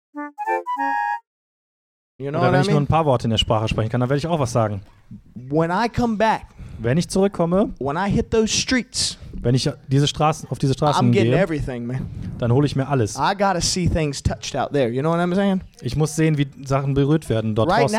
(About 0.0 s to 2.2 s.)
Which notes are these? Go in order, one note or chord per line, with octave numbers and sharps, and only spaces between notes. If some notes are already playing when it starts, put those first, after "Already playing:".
D4
G#5
F4 A4 C5 G5 A5
B5
C#4 G#5 A#5